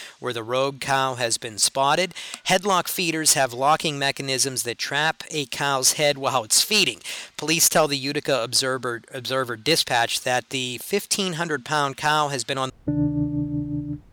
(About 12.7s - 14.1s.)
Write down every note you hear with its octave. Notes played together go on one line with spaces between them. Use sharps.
D2 C3 D#3 D4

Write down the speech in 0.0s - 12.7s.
where the rogue cow has been spotted. Headlock feeders have locking mechanisms that trap a cow's head while it's feeding. Police tell the Utica Observer Observer Dispatch that the 1500 pound cow has been on